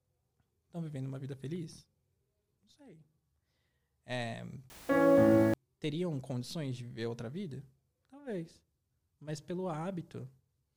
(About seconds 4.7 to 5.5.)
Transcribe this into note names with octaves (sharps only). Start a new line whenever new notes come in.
E3 C#4
A2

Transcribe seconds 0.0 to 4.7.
Estão vivendo uma vida feliz? Não sei. É,